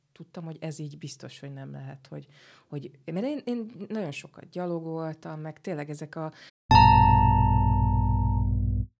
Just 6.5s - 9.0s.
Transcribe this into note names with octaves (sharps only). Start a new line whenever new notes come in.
A#1 G2 B2 A5 A#5